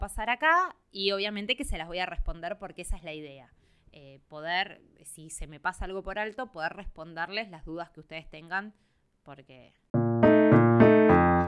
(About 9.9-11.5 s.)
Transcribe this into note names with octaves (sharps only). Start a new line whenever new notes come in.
A#2
A3 D#4
A#2
A3 D#4
F2